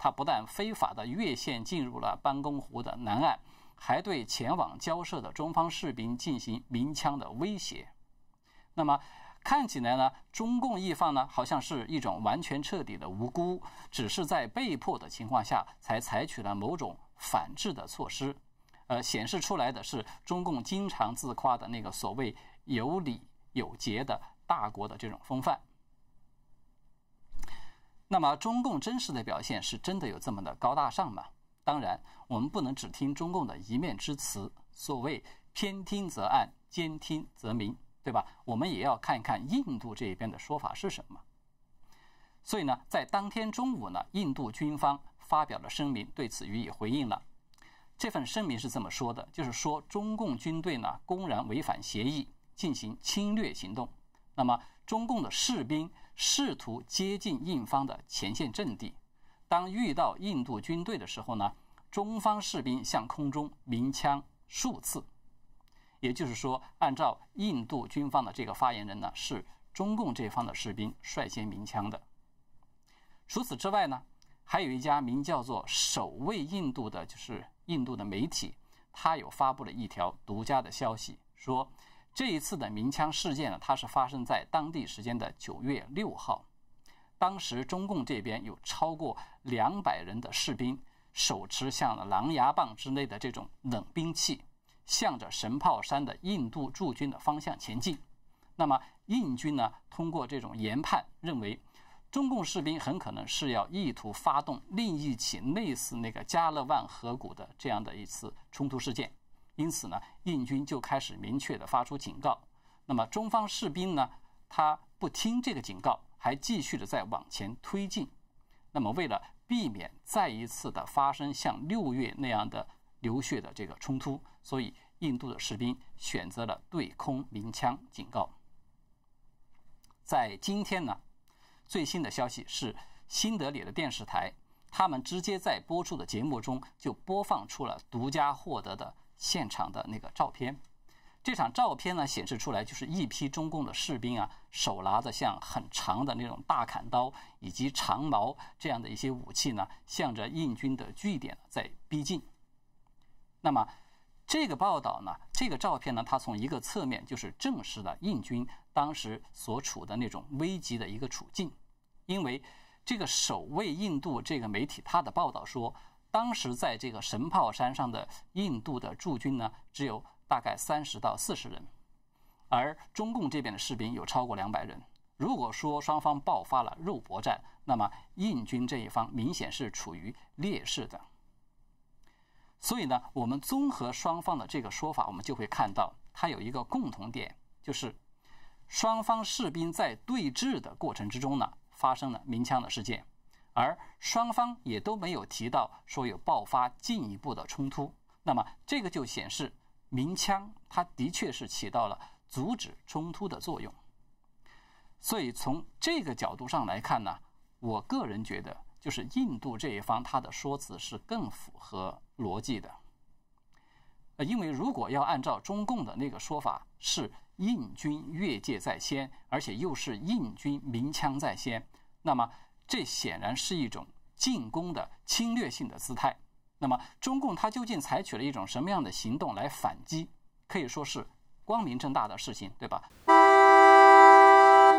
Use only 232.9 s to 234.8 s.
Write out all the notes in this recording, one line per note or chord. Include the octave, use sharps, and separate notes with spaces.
E4 G4 B5